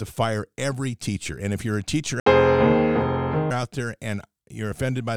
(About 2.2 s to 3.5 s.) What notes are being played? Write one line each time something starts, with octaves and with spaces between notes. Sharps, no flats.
F1 G#4 C5
D#2
D#3
F1
D#3